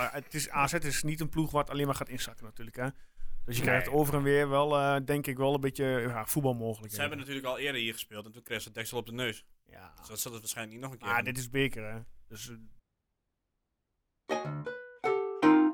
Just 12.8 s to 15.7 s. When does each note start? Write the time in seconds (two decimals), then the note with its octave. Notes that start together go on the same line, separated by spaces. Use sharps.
14.29 F#4 D#5 G#5
14.45 D2
14.66 B4
15.04 G4 A4 F#5
15.42 C4 D#4 F4 A#4 G5 C6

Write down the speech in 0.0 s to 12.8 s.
eh, Het is, AZ is niet een ploeg wat alleen maar gaat inzakken natuurlijk. Hè? Dus je Nee. krijgt over en weer wel, eh, denk ik, wel een beetje ja, voetbalmogelijkheden. Ze hebben natuurlijk al eerder hier gespeeld en toen kreeg ze het deksel op de neus. Ja. Dus dat zal het waarschijnlijk niet nog een keer Ah, doen. dit is beker, hè. Dus eh,